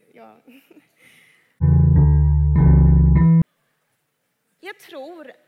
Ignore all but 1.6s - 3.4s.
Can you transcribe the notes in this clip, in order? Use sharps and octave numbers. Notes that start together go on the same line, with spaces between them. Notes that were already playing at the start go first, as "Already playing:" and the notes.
Already playing: E2 C#3 E3
D2 D3
C#2 C#3 E3
E3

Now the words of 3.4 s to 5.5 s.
jag tror